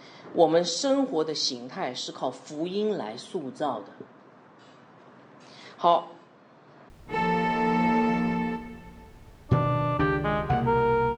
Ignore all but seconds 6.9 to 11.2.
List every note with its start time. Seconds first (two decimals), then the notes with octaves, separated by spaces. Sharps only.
7.10 D#2 F3 A4
9.51 B2 D#3 D4
9.99 C#2 D#3 D4 G4
10.24 G#3
10.50 C2 B2 A#3 F#5
10.67 A#4